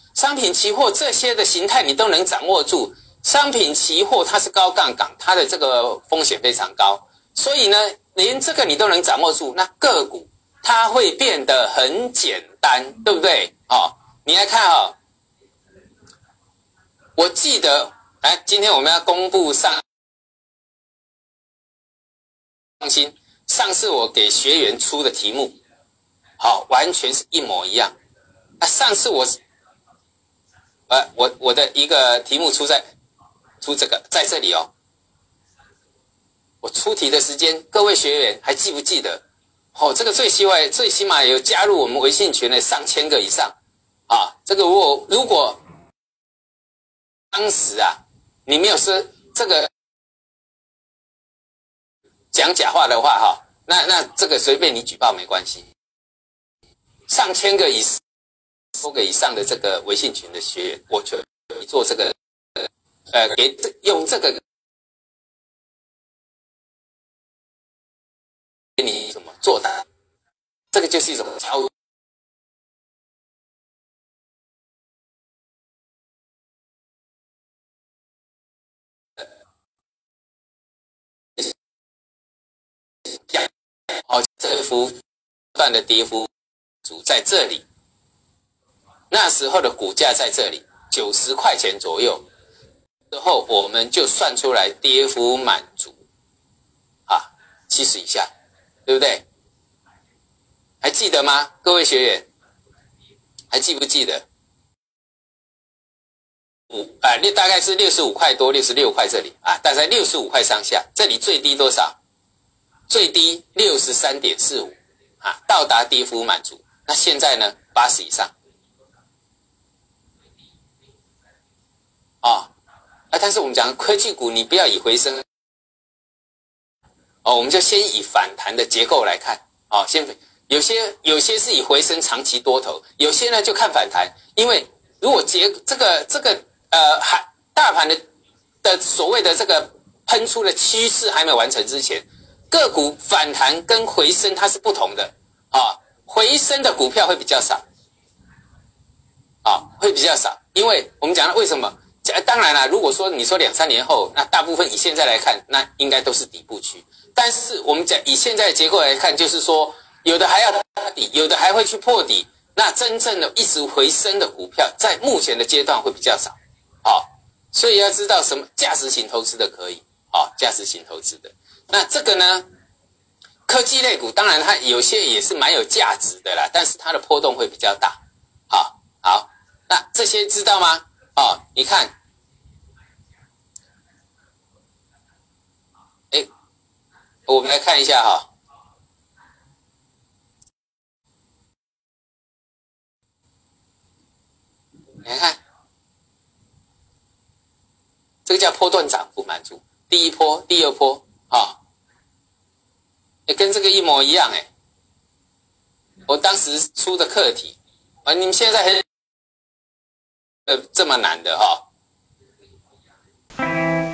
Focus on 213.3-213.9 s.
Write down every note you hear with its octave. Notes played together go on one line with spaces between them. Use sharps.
E3 C4 E4